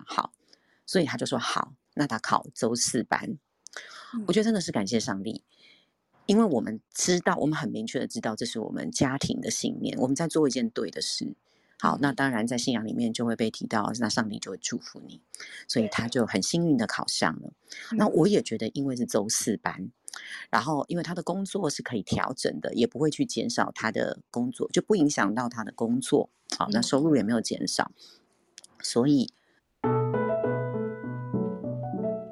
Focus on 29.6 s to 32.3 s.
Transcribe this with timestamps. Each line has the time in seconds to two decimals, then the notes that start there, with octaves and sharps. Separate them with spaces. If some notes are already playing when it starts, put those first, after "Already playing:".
29.84 B2 A4
30.14 A3 B4
30.29 E5
30.44 B2 B4
30.74 A3
31.04 B2
31.34 F#3 A3
31.64 B2 D5
31.83 F#5
31.93 F#3 A3
32.03 E5